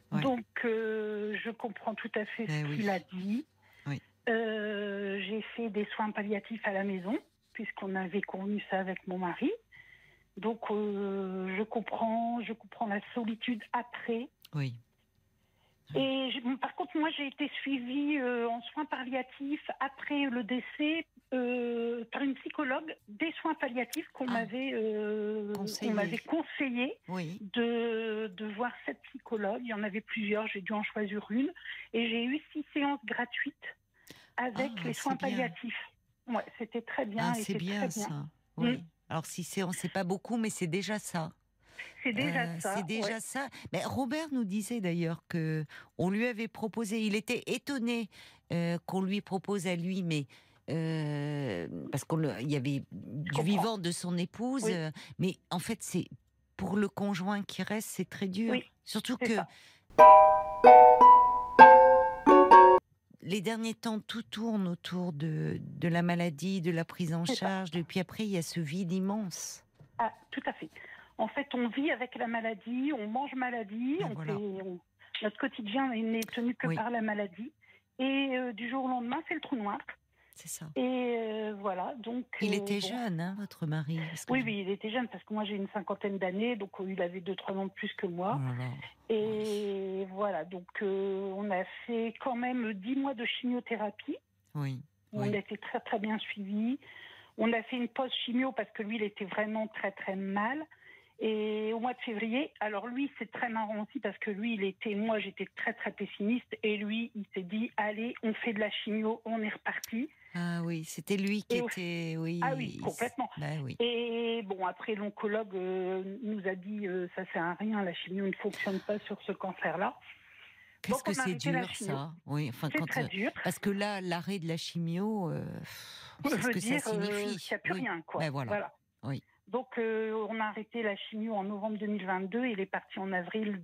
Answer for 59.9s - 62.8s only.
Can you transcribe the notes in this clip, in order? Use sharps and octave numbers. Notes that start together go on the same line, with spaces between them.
D#5 G5 B5
B4 D#5 F#5 A5
B5
C5 F#5 A5
D4 F#4 C#5
F#4 C5 C#5 A#5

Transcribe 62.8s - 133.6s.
Les derniers temps, tout tourne autour de, de la maladie, de la prise en charge. Et puis après, il y a ce vide immense. Ah, tout à fait. En fait, on vit avec la maladie, on mange maladie, Ah, on voilà. fait- on- notre quotidien n'est tenu que Oui. par la maladie. Et euh, du jour au lendemain, c'est le trou noir. C'est ça. Et euh, voilà, donc. Il euh, était bon. jeune, hein, votre mari Oui, je- oui, il était jeune parce que moi j'ai une cinquantaine d'années, donc euh, il avait deux, trois ans de plus que moi. Oh. Et voilà, donc euh, on a fait quand même dix mois de chimiothérapie. Oui. On a été très très bien suivis. On a fait une pause chimio parce que lui, il était vraiment très très mal. Et au mois de février, alors lui, c'est très marrant aussi parce que lui, il était, moi, j'étais très très pessimiste et lui, il s'est dit, allez, on fait de la chimio, on est reparti. Ah oui, c'était lui qui Et était. Oui. Ah oui, complètement. Bah oui. Et bon, après, l'oncologue euh, nous a dit, euh, ça sert à rien, la chimio ne fonctionne pas sur ce cancer-là. Qu'est-ce que c'est dur ça? Oui, enfin C'est quand très euh, dur. parce que là, l'arrêt de la chimio, euh, Je ce que dire, ça euh, signifie? qu'il n'y a plus Oui. rien, quoi. Ben voilà. Oui. Donc, euh, on a arrêté la chimio en novembre 2022. Il est parti en avril.